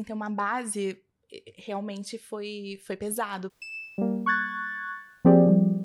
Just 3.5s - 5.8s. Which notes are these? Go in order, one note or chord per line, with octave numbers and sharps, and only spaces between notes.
E7
G3 A#3
C#6 F#6 G#6 A6
F3 A#3 C4 G4 G#4 D5
F3 G3